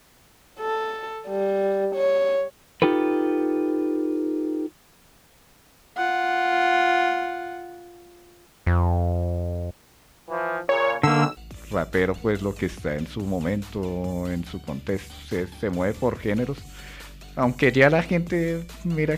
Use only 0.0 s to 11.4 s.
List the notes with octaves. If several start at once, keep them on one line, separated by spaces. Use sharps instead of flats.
A4
G3
C#5
D#4 F4 G4 A4 B4
F4 F#5
F2
E3 F3
A#2 C#3 C#5
B1 D3 A#3 E6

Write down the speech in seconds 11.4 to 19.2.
rapero, pues lo que está en su momento, en su contexto, se, se mueve por géneros. Aunque ya la gente, mira